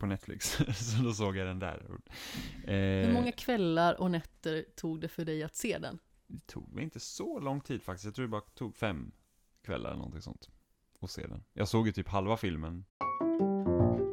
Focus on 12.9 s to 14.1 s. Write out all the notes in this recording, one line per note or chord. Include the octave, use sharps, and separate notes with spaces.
C#6
E4
G3
F2
A#1
G4